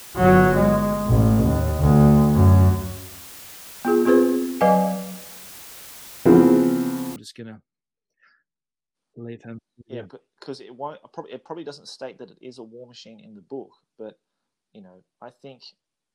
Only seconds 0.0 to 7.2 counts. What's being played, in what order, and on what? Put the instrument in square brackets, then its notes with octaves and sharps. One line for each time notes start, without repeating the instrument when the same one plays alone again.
[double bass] G1 F#3
G#3
A1
D#2
D2
F#2
[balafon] B3 F4 G#4
C4 F4 G#4 B4 C5
F#3 B4 D#5 F5 G#5
[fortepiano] C#3 E3 F3 B3 C4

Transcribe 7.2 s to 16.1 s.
just gonna leave him. Yeah, because it won't. Probably it probably doesn't state that it is a war machine in the book, but you know, I think,